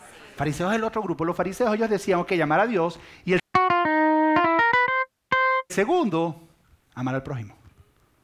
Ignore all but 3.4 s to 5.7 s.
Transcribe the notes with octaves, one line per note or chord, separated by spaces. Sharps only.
F#4
F4
D#4
F4
E4
A#4
B4
C5
C5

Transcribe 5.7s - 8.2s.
segundo, amar al prójimo.